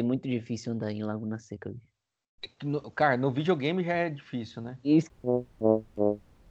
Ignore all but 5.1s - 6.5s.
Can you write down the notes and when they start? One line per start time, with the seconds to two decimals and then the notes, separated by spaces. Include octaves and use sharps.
5.25 B2
5.62 A2
5.98 G#2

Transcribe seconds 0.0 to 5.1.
muito difícil andar em Laguna Seca. No, cara, no videogame já é difícil, né? Isso